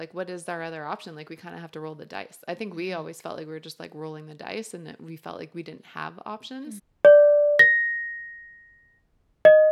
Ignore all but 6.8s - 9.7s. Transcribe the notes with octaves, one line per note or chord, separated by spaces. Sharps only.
D5
A#6
D#5